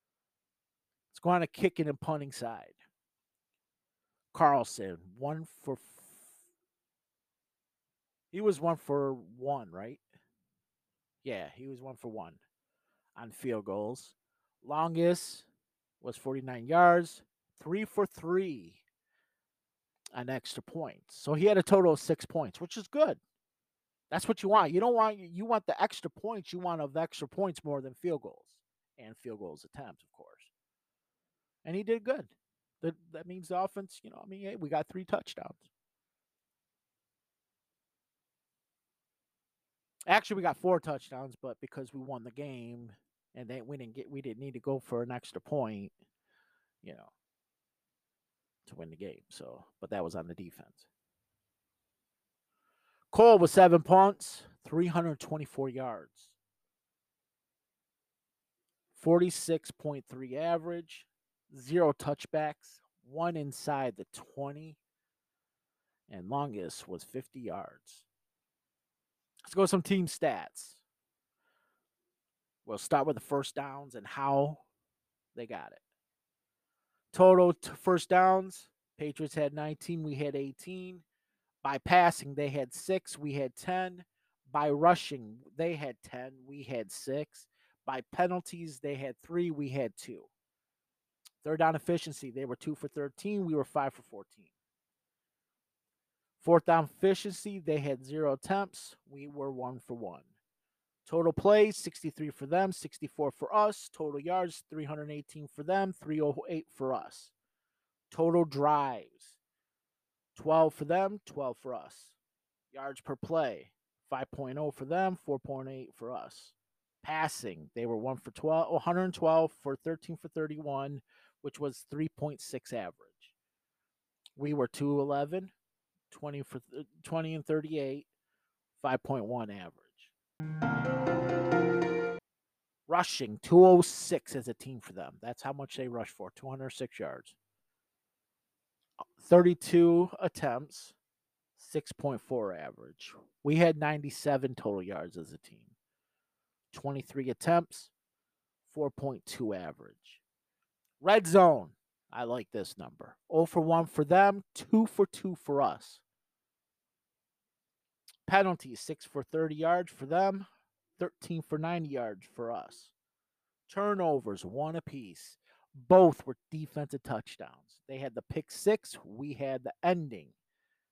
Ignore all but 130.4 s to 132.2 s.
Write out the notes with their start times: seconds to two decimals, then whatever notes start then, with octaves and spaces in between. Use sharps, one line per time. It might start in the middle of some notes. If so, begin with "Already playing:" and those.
Already playing: D#3
130.62 C2 A#3
130.85 C4
131.07 C2 C4 F4
131.29 C4 F4
131.52 F3 F4 A#4
131.82 F4 A#4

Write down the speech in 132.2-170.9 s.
Rushing 206 as a team for them. That's how much they rush for 206 yards. 32 attempts, 6.4 average. We had 97 total yards as a team. 23 attempts, 4.2 average. Red zone. I like this number. 0 for 1 for them, 2 for 2 for us. Penalties 6 for 30 yards for them, 13 for 90 yards for us. Turnovers, one apiece. Both were defensive touchdowns. They had the pick six, we had the ending